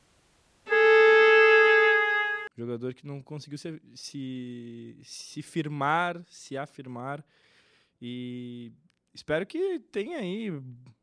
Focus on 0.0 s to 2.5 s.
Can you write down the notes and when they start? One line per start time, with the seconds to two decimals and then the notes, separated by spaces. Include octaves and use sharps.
0.71 G#4 A4